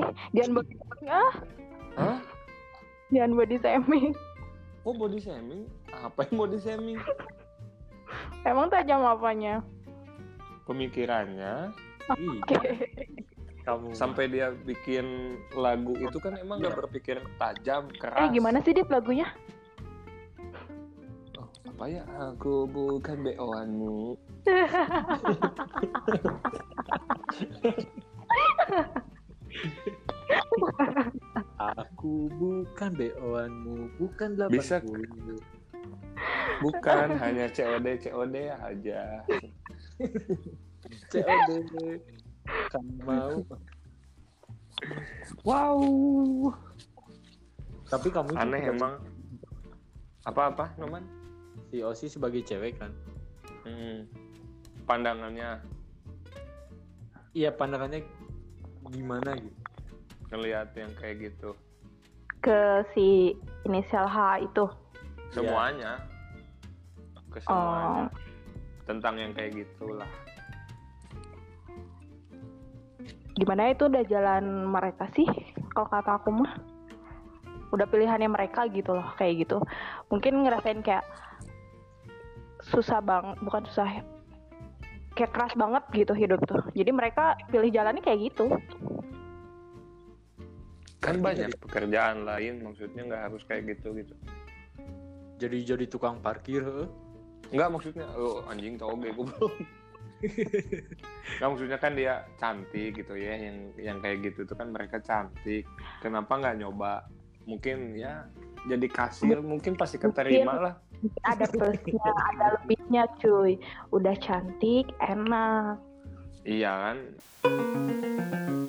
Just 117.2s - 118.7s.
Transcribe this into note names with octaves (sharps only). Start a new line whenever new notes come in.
C#3 B4
A#3
C#3
A#3
A#3
F3
F3
C#3